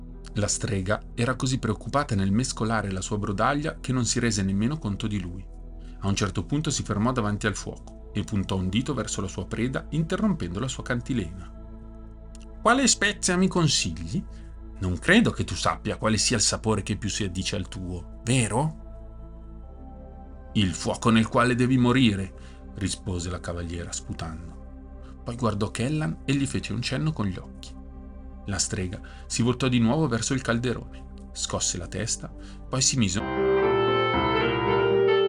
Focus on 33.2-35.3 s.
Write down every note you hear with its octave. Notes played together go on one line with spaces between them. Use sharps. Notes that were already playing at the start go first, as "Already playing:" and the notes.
Already playing: C2 C4
G3
G4
A#2 A4
C4
C2
A4
A#2 A#4
G3 A4
A#4
G3
A4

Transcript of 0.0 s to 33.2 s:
La strega era così preoccupata nel mescolare la sua brodaglia che non si rese nemmeno conto di lui. A un certo punto si fermò davanti al fuoco e puntò un dito verso la sua preda, interrompendo la sua cantilena. Quale spezia mi consigli? Non credo che tu sappia quale sia il sapore che più si addice al tuo, vero? Il fuoco nel quale devi morire, rispose la cavaliera sputando. Poi guardò Kellan e gli fece un cenno con gli occhi. La strega si voltò di nuovo verso il calderone, scosse la testa, poi si mise